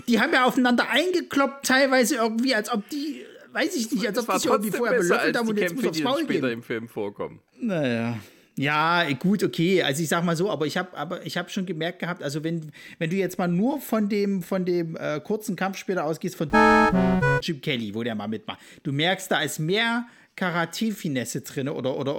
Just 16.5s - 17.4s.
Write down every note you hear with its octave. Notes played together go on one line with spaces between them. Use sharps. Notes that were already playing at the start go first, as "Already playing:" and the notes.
A3 D#4 A4 G#5
C3 F#3
C#3 B4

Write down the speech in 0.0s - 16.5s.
Die haben ja aufeinander eingekloppt, teilweise irgendwie, als ob die weiß ich nicht, als ob die sich irgendwie vorher belöffelt haben und jetzt muss aufs Maul später geben. im Film vorkommen. Naja. Ja, gut, okay. Also ich sag mal so, aber ich habe aber ich habe schon gemerkt gehabt, also wenn wenn du jetzt mal nur von dem von dem äh, kurzen Kampfspiel ausgehst von